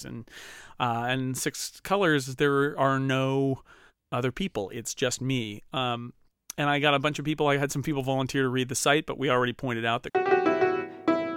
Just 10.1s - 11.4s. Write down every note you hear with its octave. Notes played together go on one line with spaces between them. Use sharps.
F#4
G4
F#4
E4
F#4
E4